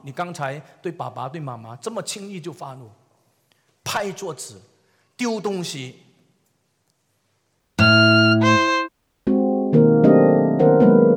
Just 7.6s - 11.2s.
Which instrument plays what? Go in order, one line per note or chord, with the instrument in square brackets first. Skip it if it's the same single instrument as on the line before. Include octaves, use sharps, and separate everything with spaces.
[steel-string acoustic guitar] A2 [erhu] F6
[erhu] C5
[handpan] G#3 C4 F#4
B2 D#3 A#3 A#4 C5
F#3 A3 C4 D4 G4 D#5
D#3 B3 C#4 A#4 C5 F#5
F#3 G#3 A#3 B3 B4